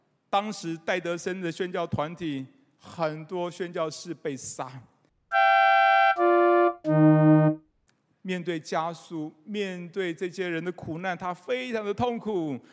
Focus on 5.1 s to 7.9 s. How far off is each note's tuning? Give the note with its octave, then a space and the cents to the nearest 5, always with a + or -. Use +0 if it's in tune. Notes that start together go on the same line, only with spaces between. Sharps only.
E5 +45 G5 -10
F4 +0 D5 -10
D#3 +0 D#4 -25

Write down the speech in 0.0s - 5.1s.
当时戴德生的宣教团体，很多宣教士被杀。